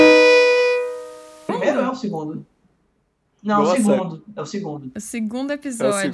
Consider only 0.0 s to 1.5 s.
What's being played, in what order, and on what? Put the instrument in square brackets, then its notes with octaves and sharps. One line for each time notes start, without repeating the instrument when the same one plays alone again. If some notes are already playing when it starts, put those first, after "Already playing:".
Already playing: [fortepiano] D#4 [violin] B4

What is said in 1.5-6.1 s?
primeiro ou é o segundo? Não, Nossa. o segundo. É o segundo. O segundo É o episódio.